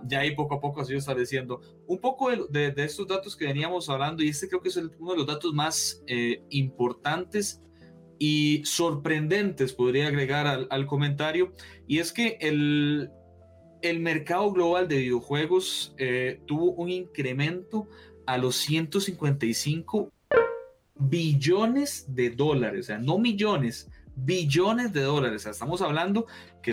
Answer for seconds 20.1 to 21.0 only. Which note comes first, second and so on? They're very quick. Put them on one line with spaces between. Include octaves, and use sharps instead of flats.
D5 C5 A#4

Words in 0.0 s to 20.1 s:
ya ahí poco a poco se ido estableciendo un poco de, de, estos datos que veníamos hablando y este creo que es uno de los datos más eh, importantes y sorprendentes, podría agregar al, al, comentario, y es que el, el mercado global de videojuegos eh, tuvo un incremento a los 155